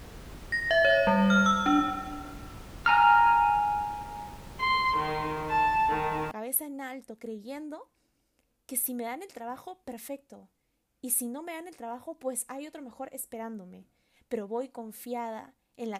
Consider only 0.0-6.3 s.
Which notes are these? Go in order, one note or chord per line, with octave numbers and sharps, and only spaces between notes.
A#6
E5
C#5
G3
F6
E6
D4
G#5 A#5 F6
C6
D#3
A5
D#3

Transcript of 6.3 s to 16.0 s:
cabeza en alto, creyendo que si me dan el trabajo, perfecto. Y si no me dan el trabajo, pues hay otro mejor esperándome. Pero voy confiada en la